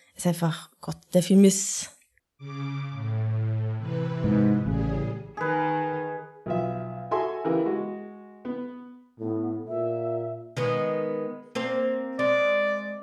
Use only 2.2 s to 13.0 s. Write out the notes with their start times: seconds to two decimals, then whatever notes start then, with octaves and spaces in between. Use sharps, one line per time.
2.38 C#3 D6
2.91 A2
3.77 C3 E3 B4
4.24 G#2
4.66 A1 A2 C#3 G3 G#4
5.37 D#3 G#4 B4
6.46 B1 F3 E5
7.11 F#4 G#4 A4 E5 G#5 C6
7.44 C#3 E3 E4 G4 A#4
7.66 G#3 F#4
8.45 B3
9.20 A2 B3
9.67 A#2 E5
10.57 D#3 G#3 B3
11.55 A#3 C4 C5
12.19 G#3 D5